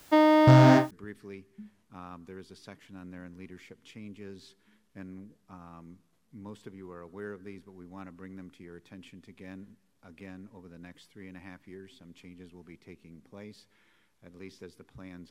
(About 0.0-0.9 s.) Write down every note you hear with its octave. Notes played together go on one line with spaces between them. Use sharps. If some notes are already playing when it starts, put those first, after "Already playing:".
D#4
C3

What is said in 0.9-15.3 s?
briefly um, there is a section on there in leadership changes, and um, most of you are aware of these, but we want to bring them to your attention again. Again, over the next three and a half years, some changes will be taking place, at least as the plans